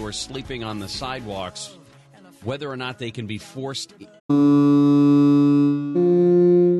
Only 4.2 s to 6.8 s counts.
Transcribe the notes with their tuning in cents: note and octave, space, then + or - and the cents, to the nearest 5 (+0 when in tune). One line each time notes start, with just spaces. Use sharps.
D3 -40
F3 +15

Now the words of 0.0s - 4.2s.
who are sleeping on the sidewalks, whether or not they can be forced